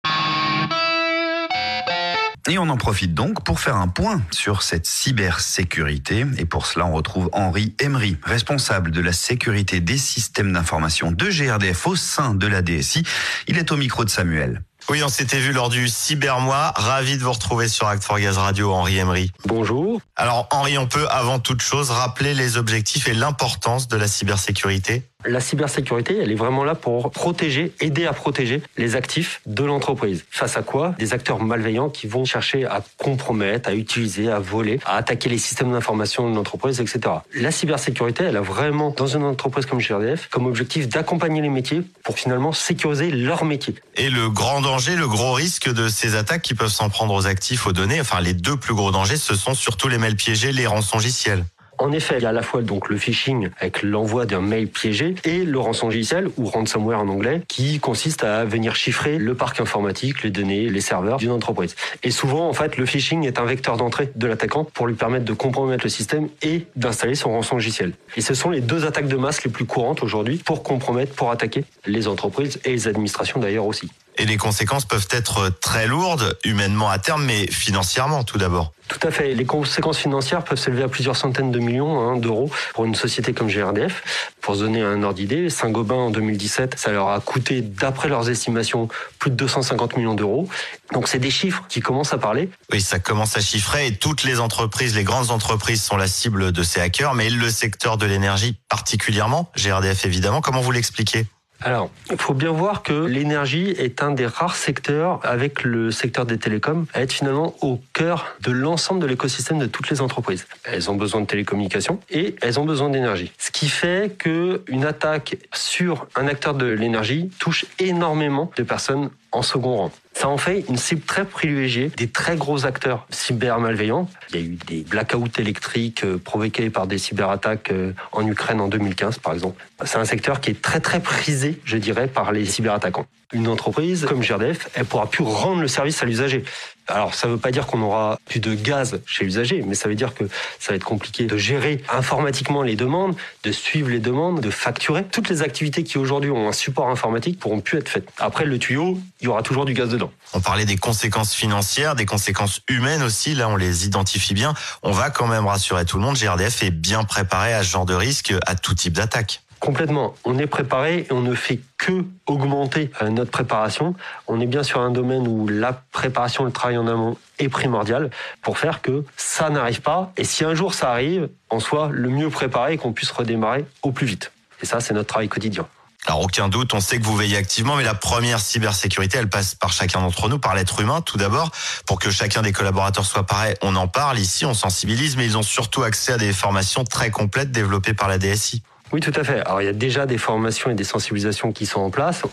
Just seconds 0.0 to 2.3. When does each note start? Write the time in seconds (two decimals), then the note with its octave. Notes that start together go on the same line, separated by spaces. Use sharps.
0.05 C#2 D#3
0.71 E4
1.51 C5 F#5
1.88 C5 F5
2.14 A4